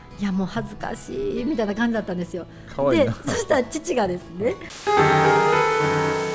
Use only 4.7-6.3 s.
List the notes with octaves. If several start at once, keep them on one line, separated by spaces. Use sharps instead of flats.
G#4
F#2 D#3 G4 A4
G#4 A#4
A4 B4
F#2 D#3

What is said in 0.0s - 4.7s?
いやもう恥ずかしいみたいな感じだったんですよ。でそしたら父がですね、